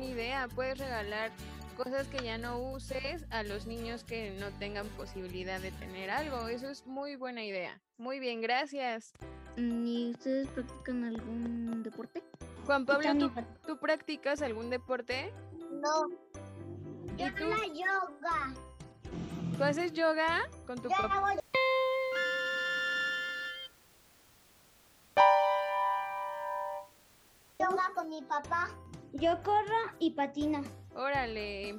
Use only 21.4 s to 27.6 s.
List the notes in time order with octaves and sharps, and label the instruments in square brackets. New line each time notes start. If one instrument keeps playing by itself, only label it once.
[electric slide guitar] C5
[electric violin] F6 A6
[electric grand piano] D5 G5 A#5 B5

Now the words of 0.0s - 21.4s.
idea. Puedes regalar cosas que ya no uses a los niños que no tengan posibilidad de tener algo. Eso es muy buena idea. Muy bien, gracias. ¿Y ustedes practican algún deporte? Juan Pablo, ¿tú, practicas algún deporte? No, yo hago yoga. ¿Tú haces yoga con tu Yo papá? hago